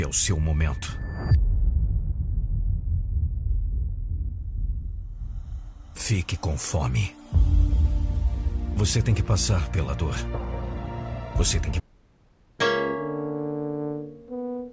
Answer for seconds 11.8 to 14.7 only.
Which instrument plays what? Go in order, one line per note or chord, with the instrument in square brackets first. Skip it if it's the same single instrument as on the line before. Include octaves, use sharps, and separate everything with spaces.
[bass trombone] C#2 [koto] A#3 C#4 E5
[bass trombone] D3
B3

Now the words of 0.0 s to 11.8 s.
é o seu momento. Fique com fome. Você tem que passar pela dor. Você tem que